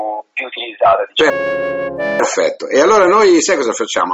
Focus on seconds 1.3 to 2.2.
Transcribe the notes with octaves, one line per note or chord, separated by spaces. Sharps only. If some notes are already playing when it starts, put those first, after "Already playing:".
Already playing: D2 C#3 F3 C#5
C#3 E3 G#3 D5